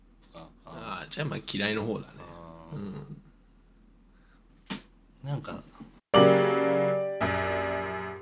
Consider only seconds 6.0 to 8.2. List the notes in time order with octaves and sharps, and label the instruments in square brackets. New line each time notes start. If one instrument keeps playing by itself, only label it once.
[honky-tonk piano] C#3 F#3 A#3 [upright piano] G4 D6 F#7 [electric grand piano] D5
[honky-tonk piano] A#1 F#2